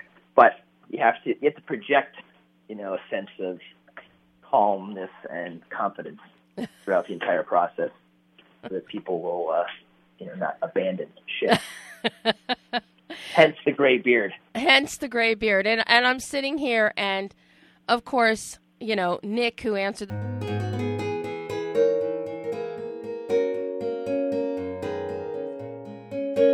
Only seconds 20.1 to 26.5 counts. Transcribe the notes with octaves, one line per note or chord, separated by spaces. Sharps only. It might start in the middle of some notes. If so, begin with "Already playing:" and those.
Already playing: G#2
B3
G#4
G#2
F#4
B3
G#4
E3 G#4
E3 G#4
E3 G#4 B4
D#4 A#4 C#5
E3
E3
A#4
A#3 G#4 B4
A#3
A#3
C#4 F#4 A#4
C#4
A#3
C#4
A#3
F#2
D#3 G#4 B4
A#3
C#4
A#2
G#3
C#4
C#4 A#4 C#5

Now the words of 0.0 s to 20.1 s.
but you have to you have to project, you know, a sense of calmness and confidence throughout the entire process, so that people will, uh, you know, not abandon ship. Hence the gray beard. Hence the gray beard. And and I'm sitting here and of course, you know, Nick who answered